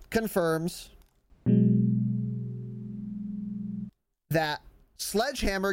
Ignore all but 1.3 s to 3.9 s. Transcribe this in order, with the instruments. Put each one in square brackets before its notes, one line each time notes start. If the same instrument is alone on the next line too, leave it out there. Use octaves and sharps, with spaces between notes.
[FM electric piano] B2 F#3 G#3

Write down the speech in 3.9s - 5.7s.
that Sledgehammer